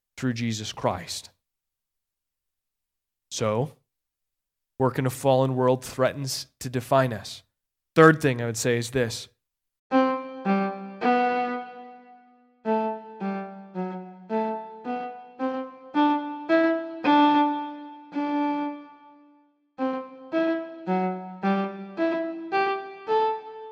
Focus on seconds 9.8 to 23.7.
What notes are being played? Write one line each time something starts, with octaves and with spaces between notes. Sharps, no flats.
C4
G3
B3
A3
G3
F#3
A3
B3
C4
D4
E4
D4
D4
C4
E4
F#3
G3
E4
G4
A4